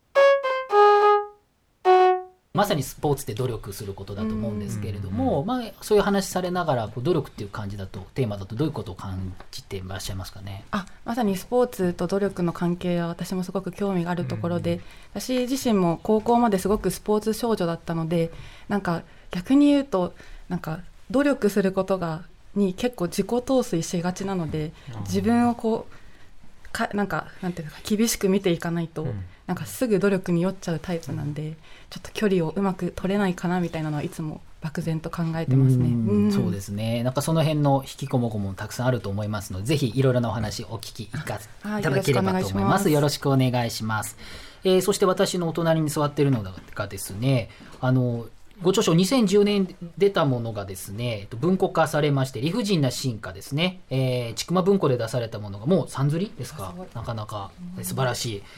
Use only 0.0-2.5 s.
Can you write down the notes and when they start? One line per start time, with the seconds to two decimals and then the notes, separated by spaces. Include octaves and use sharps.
0.16 C#5
0.44 C5
0.72 G#4
1.86 F#4